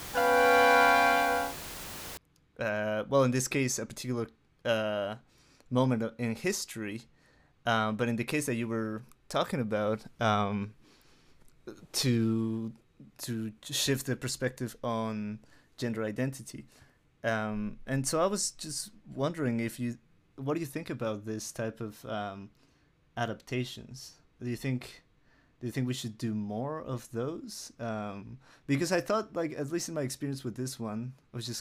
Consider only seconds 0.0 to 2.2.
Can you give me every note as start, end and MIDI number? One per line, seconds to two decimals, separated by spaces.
0.16 1.49 59
0.16 1.49 61
0.16 1.49 71
0.16 1.49 77
0.16 1.49 79